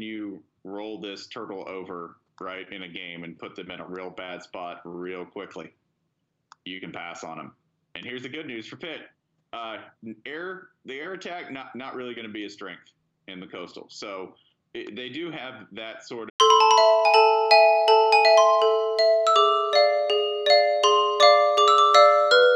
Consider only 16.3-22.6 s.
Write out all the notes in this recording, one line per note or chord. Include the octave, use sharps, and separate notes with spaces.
A4 C6
B5
A5
B5
E5
G#5
A4 A5
E5 G#5
A4 A5
G#5
E5
C6
A4
E5
E6
G#4 D6
D5 F5
G#4
D5 F5
G#4 C6
D5 F5 D6
G#4 D6
E6
D6
D5 F5 E6
B4 F6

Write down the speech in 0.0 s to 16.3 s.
you roll this turtle over right in a game and put them in a real bad spot real quickly? You can pass on them. And here's the good news for Pitt: uh, air the air attack not not really going to be a strength in the coastal. So it, they do have that sort